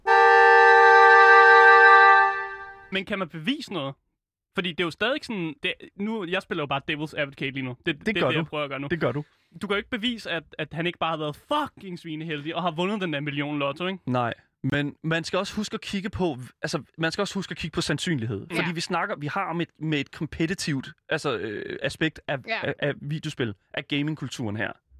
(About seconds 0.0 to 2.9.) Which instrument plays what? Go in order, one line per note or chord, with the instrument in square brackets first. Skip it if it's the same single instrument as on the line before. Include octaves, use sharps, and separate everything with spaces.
[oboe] G4 [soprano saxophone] A#4 [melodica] A5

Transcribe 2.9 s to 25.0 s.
Men kan man bevise noget? Fordi det er jo stadig sådan... Det, nu, jeg spiller jo bare Devil's Advocate lige nu. Det, det, gør er det, du. jeg prøver at gøre nu. Det gør du. Du kan jo ikke bevise, at, at han ikke bare har været fucking svineheldig og har vundet den der million lotto, ikke? Nej, men man skal også huske at kigge på, altså man skal også huske at kigge på sandsynlighed. Ja. Fordi vi snakker, vi har med, med et competitivt altså, øh, aspekt af, Ja. af, af videospil, af gamingkulturen her.